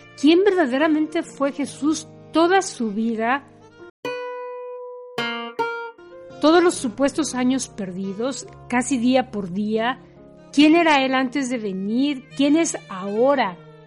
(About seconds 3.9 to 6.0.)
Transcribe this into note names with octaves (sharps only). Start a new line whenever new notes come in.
B4
A#3
A#4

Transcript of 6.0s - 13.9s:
Todos los supuestos años perdidos, casi día por día. ¿Quién era Él antes de venir? ¿Quién es ahora?